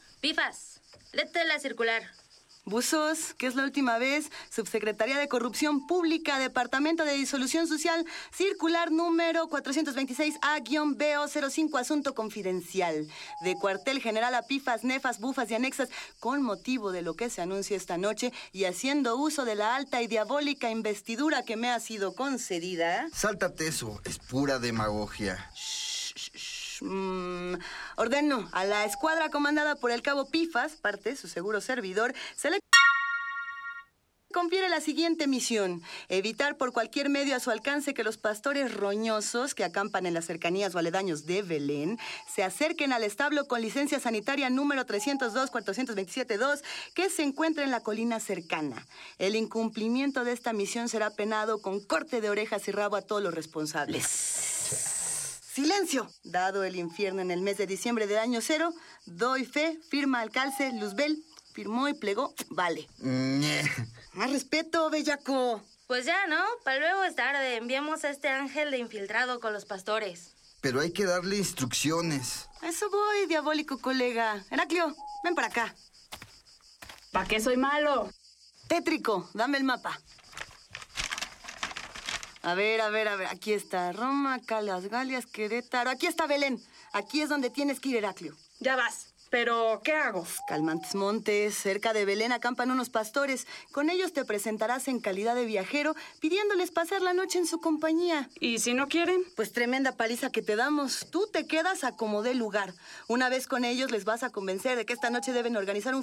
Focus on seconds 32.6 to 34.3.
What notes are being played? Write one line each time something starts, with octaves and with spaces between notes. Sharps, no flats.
C#6 F6 A#6